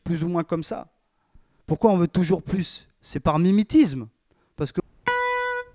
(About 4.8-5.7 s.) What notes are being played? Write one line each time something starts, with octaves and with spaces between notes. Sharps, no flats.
B4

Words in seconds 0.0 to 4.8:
plus ou moins comme ça. Pourquoi on veut toujours plus? C'est par mimétisme parce que